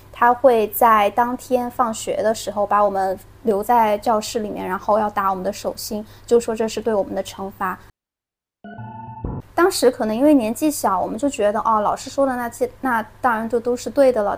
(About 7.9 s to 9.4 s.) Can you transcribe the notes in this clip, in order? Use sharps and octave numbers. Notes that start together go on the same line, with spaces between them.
G#3 F5 F#6
A#2 A5
F1 B1 F2 C#3